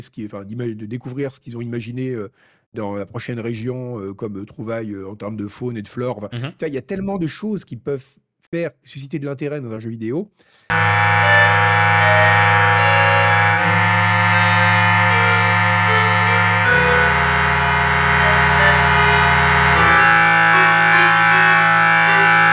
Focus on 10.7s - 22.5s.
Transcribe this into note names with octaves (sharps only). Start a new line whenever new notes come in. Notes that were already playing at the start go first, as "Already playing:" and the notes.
Already playing: G#2 E3
D5
D#5
C#5
G#2 F3
C5
A#4
A4
A#4
D#2 C#3 F3 B4
D#5
D5
G#4
A2 E3 G4
F#4
F4
F#4
G4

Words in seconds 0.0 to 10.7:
ce qui est, enfin, de découvrir ce qu'ils ont imaginé. Euh, dans la prochaine région, euh, comme trouvaille en termes de faune et de flore. Mm-hmm. Il y a tellement de choses qui peuvent susciter de l'intérêt dans un jeu vidéo